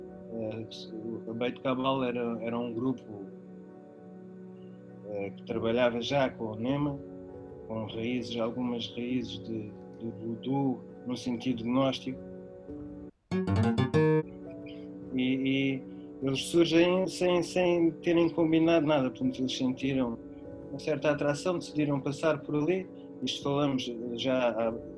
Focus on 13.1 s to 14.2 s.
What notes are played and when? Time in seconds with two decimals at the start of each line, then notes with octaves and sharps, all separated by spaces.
13.31 F#3
13.47 G2
13.56 A2
13.63 A#2
13.78 C3
13.94 D#3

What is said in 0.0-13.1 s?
uh, a Beit Cabal era, era um grupo que trabalhava já com o NEMA com raízes, algumas raízes de do voodoo no sentido gnóstico